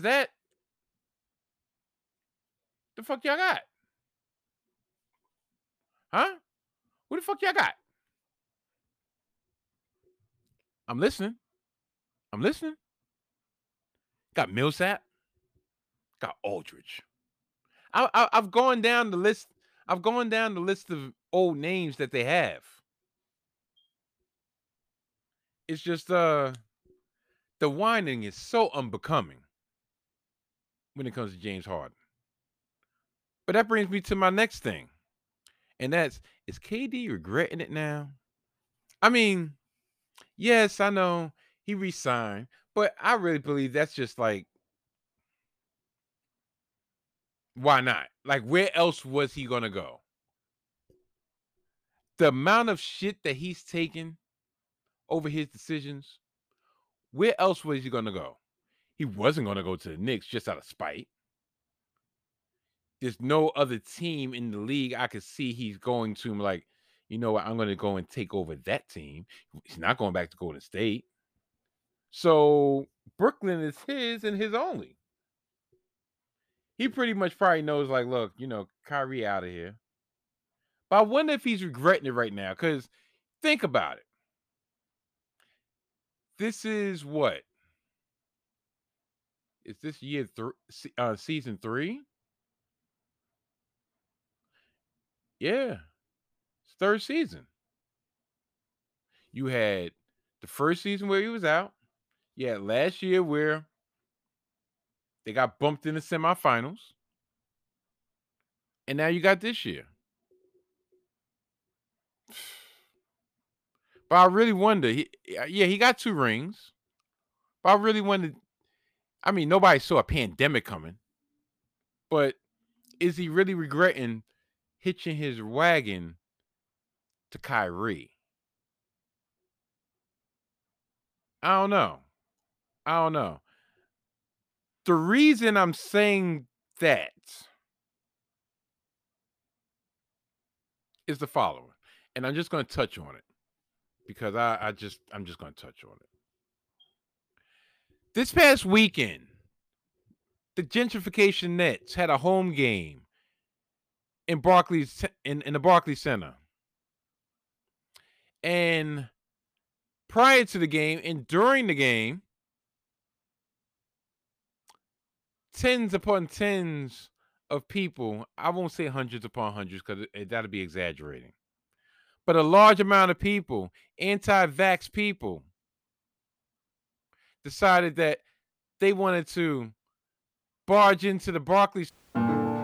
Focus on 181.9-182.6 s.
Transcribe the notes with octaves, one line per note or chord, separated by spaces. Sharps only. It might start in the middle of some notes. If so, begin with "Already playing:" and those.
G2 A#2
D3
D4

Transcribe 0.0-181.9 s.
that, the fuck y'all got? Huh? Who the fuck y'all got? I'm listening. I'm listening. Got Millsap. Got Aldridge. I, I, I've gone down the list. I've gone down the list of old names that they have. It's just uh the whining is so unbecoming when it comes to James Harden. But that brings me to my next thing. And that's is KD regretting it now? I mean, Yes, I know he resigned, but I really believe that's just like why not? Like where else was he to go? The amount of shit that he's taken over his decisions, where else was he to go? He wasn't to go to the Knicks just out of spite. There's no other team in the league I could see he's going to like you know what, I'm to go and take over that team. He's not going back to Golden State. So Brooklyn is his and his only. He pretty much probably knows, like, look, you know, Kyrie out of here. But I wonder if he's regretting it right now. Because think about it. This is what? Is this year three, uh, season three? Yeah It's third season. You had the first season where he was out. Yeah, last year where They got bumped in the semifinals. And now you got this year. But I really wonder. He, yeah, he got two rings. But I really wonder. I mean, nobody saw a pandemic coming. But is he really regretting hitching his wagon to Kyrie? I don't know. I don't know. The reason I'm saying that is the following, and I'm just going to touch on it because I, I just I'm just going to touch on it. This past weekend, the gentrification Nets had a home game in Barclays in, in the Barclays Center. And prior to the game and during the game, tens upon tens of people, I won't say hundreds upon hundreds because that'd be exaggerating, but a large amount of people, anti vax people, decided that they wanted to barge into the Barclays